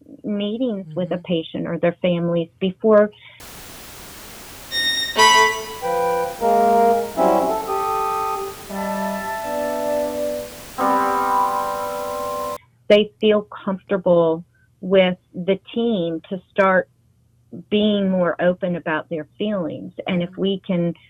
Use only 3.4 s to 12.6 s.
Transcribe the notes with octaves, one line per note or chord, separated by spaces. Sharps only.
A#6
A3 B5
F3 B4 G5
G#3 A#3 A#4
F#3 G3 C4 C#4 E4 E5
A4
G4 A4 D#6
G3 D#5 E5 A5
B3 D4 D5
G3 B3 C4